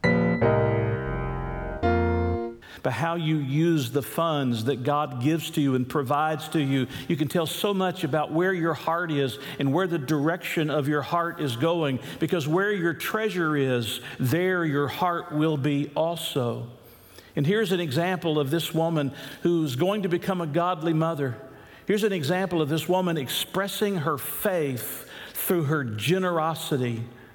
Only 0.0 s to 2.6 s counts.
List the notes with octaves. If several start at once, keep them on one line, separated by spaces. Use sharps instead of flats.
D#1 F3 B4 B6
C2 A2 A#4 D#5
F1
F2 A#3 F4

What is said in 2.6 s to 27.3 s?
by how you use the funds that God gives to you and provides to you. You can tell so much about where your heart is and where the direction of your heart is going, because where your treasure is, there your heart will be also. And here's an example of this woman who's going to become a godly mother. Here's an example of this woman expressing her faith through her generosity